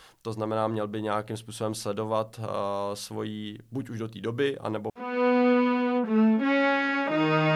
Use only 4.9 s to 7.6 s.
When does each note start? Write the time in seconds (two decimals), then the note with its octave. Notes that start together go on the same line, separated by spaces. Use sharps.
5.01 B3
6.08 A3
6.43 C#4
7.14 D#3 D#4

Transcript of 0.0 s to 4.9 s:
To znamená, měl by nějakým způsobem sledovat a, svoji, buď už do té doby, anebo